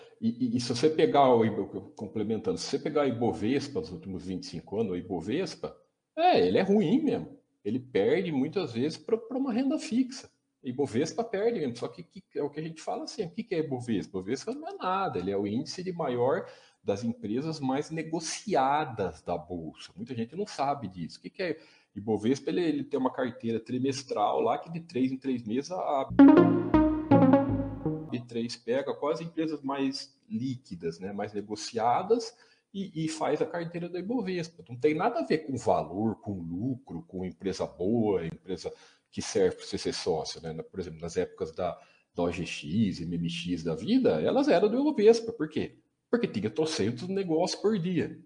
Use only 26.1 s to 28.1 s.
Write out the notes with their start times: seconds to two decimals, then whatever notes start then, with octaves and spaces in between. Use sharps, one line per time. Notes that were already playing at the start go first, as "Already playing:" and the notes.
Already playing: A#1
26.19 C#4
26.28 D#4
26.37 A#2 F3 F4
26.74 A#1 D#4
27.11 A#2 F3 C#4
27.22 C4
27.33 C#4
27.49 G#1
27.85 D#3